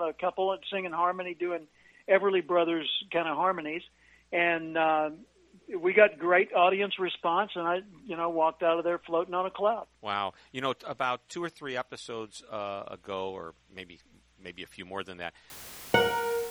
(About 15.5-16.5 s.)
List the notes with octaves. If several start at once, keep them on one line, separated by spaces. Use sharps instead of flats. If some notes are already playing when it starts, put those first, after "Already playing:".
A#4 F#5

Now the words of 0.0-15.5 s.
a couple and singing harmony, doing Everly Brothers kind of harmonies, and uh, we got great audience response, and I, you know, walked out of there floating on a cloud. Wow, you know, about two or three episodes uh, ago, or maybe maybe a few more than that,